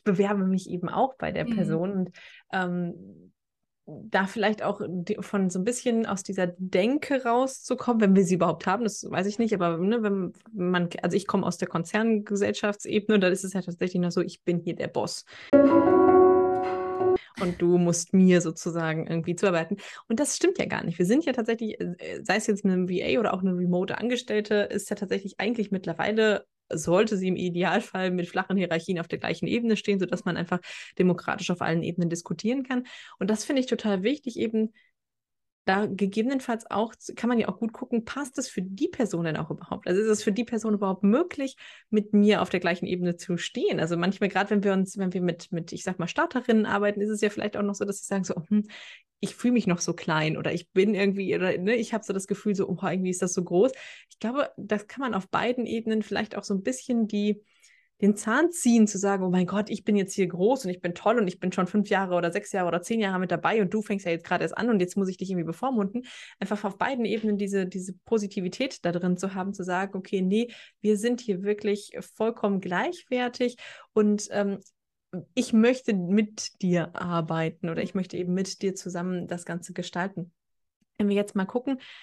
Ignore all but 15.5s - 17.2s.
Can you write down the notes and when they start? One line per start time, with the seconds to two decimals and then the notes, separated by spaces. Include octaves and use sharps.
15.53 C#4
15.70 E4
15.86 F#4
16.08 F#4
17.00 F#4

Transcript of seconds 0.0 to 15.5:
bewerbe mich eben auch bei der mhm. Person und ähm, da vielleicht auch von so ein bisschen aus dieser Denke rauszukommen, wenn wir sie überhaupt haben, das weiß ich nicht, aber ne, wenn man, also ich komme aus der Konzerngesellschaftsebene, da ist es ja tatsächlich noch so, ich bin hier der Boss